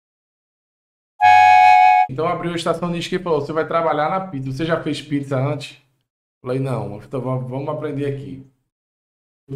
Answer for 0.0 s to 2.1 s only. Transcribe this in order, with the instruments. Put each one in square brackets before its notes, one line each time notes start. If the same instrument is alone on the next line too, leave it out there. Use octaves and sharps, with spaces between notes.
[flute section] F#5 G#5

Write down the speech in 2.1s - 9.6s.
Então abriu a estação de esqui e falou: você vai trabalhar na pizza. Você já fez pizza antes? Falei, não, então vamos aprender aqui. O